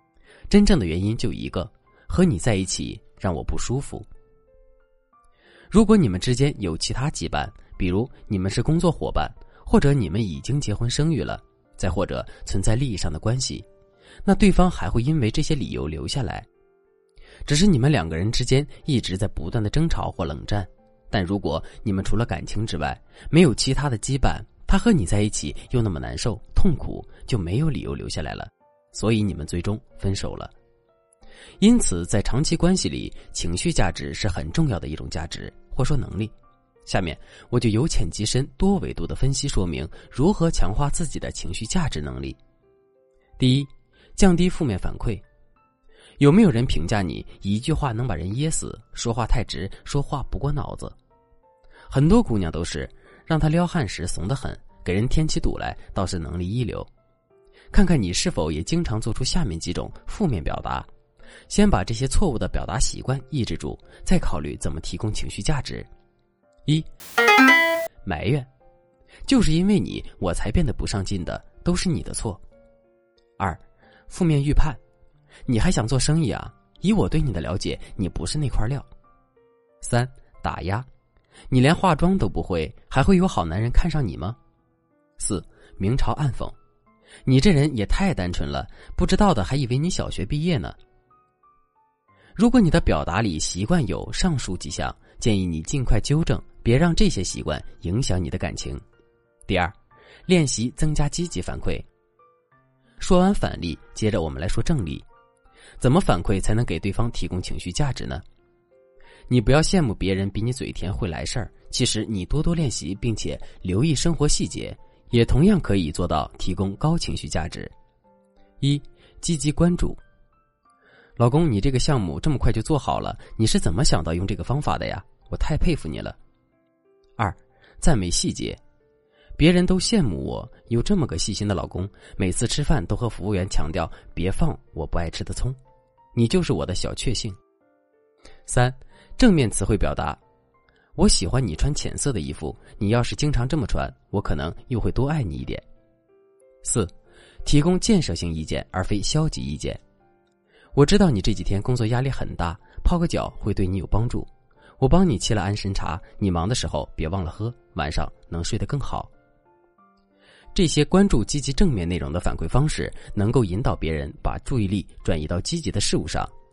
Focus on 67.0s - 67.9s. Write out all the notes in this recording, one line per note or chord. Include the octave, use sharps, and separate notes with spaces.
A#3
G#4
C4
E4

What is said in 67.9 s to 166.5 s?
埋怨，就是因为你我才变得不上进的，都是你的错。二负面预判，你还想做生意啊？以我对你的了解，你不是那块料。三打压，你连化妆都不会，还会有好男人看上你吗？四明嘲暗讽，你这人也太单纯了，不知道的还以为你小学毕业呢。如果你的表达里习惯有上述几项，建议你尽快纠正，别让这些习惯影响你的感情。第二，练习增加积极反馈。说完反例，接着我们来说正例。怎么反馈才能给对方提供情绪价值呢？你不要羡慕别人比你嘴甜会来事儿，其实你多多练习，并且留意生活细节，也同样可以做到提供高情绪价值。一、积极关注。老公，你这个项目这么快就做好了，你是怎么想到用这个方法的呀？我太佩服你了。二、赞美细节。别人都羡慕我有这么个细心的老公，每次吃饭都和服务员强调别放我不爱吃的葱。你就是我的小确幸。三，正面词汇表达，我喜欢你穿浅色的衣服，你要是经常这么穿，我可能又会多爱你一点。四，提供建设性意见而非消极意见。我知道你这几天工作压力很大，泡个脚会对你有帮助。我帮你沏了安神茶，你忙的时候别忘了喝，晚上能睡得更好。这些关注积极正面内容的反馈方式，能够引导别人把注意力转移到积极的事物上，